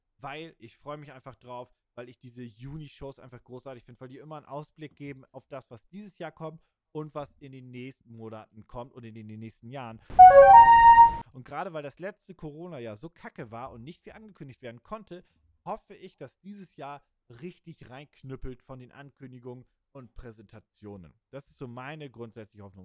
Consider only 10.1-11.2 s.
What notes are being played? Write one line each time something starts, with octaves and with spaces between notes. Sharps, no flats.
F#5
C#5
G5
A#5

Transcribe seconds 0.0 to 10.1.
weil ich freue mich einfach drauf, weil ich diese Juni-Shows einfach großartig finde, weil die immer einen Ausblick geben auf das, was dieses Jahr kommt und was in den nächsten Monaten kommt und in den nächsten Jahren.